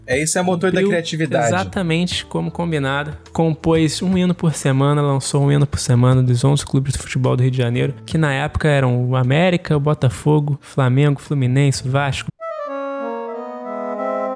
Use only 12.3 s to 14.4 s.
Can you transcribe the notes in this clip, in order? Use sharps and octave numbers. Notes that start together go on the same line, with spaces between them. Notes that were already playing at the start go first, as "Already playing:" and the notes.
E5
D#5
D5
C#4 C#5
A#3
E5
B3 D#5
G#3 E5
C4 E5